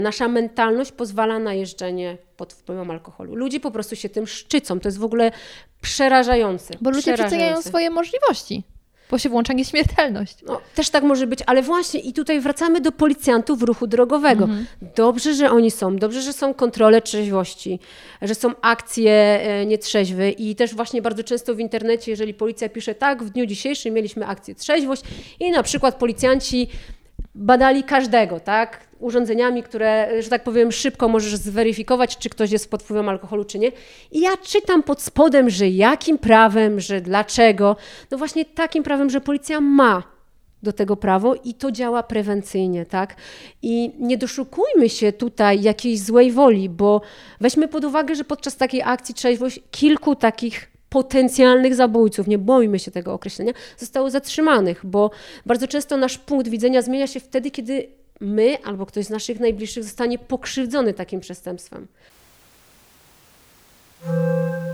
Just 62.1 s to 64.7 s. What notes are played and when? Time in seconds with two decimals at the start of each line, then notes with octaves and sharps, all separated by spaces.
64.01 E3 C5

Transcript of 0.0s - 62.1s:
Nasza mentalność pozwala na jeżdżenie pod wpływem alkoholu. Ludzie po prostu się tym szczycą. To jest w ogóle przerażające. Bo ludzie przeceniają Przerażające. swoje możliwości, bo się włącza nieśmiertelność. No, też tak może być, ale właśnie i tutaj wracamy do policjantów ruchu drogowego. Mhm. Dobrze, że oni są, dobrze, że są kontrole trzeźwości, że są akcje e, nietrzeźwy i też właśnie bardzo często w internecie, jeżeli policja pisze tak, w dniu dzisiejszym mieliśmy akcję trzeźwość i na przykład policjanci badali każdego, tak? Urządzeniami, które, że tak powiem, szybko możesz zweryfikować, czy ktoś jest pod wpływem alkoholu, czy nie. I ja czytam pod spodem, że jakim prawem, że dlaczego. No właśnie takim prawem, że policja ma do tego prawo i to działa prewencyjnie, tak? I nie doszukujmy się tutaj jakiejś złej woli, bo weźmy pod uwagę, że podczas takiej akcji trzeźwość kilku takich potencjalnych zabójców, nie bójmy się tego określenia, zostało zatrzymanych, bo bardzo często nasz punkt widzenia zmienia się wtedy, kiedy my albo ktoś z naszych najbliższych zostanie pokrzywdzony takim przestępstwem.